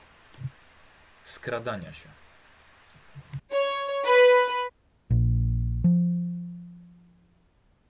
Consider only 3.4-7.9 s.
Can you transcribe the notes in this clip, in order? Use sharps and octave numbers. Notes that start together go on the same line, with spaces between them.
C#5
B4
A#1
F3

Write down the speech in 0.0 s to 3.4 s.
skradania się.